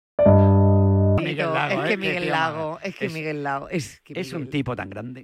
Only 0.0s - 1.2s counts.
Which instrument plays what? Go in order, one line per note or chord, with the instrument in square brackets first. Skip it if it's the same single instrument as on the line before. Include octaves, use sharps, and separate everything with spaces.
[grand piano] D5
G2 D#5